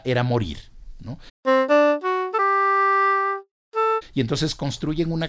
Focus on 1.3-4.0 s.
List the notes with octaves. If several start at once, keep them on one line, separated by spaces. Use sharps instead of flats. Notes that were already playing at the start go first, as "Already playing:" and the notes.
C4
D4
F#4
A4
G4
A4